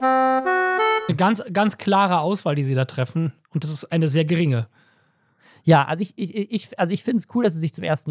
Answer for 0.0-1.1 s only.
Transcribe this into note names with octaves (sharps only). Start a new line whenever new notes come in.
C4
F#4
A4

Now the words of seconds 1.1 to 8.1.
eine ganz, ganz klare Auswahl, die sie da treffen. Und das ist eine sehr geringe. Ja, also ich, ich, ich, also ich finde es cool, dass sie sich zum ersten